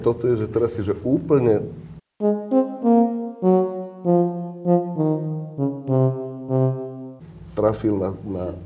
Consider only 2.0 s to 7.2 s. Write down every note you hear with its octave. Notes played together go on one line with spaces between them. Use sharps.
G#3
C4
A#3
F#3
F3
F3
D#3
C#3
C3
C3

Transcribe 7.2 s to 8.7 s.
trafil na, na,